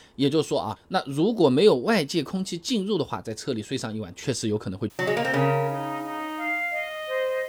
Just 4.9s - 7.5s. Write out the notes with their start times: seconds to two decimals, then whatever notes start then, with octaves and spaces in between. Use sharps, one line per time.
4.99 F#3
5.07 G#3
5.17 A#3
5.25 C4
5.33 C#3 C#4 A#4
5.69 D#4
6.04 D#4
6.38 F5
6.72 D#5
7.07 C5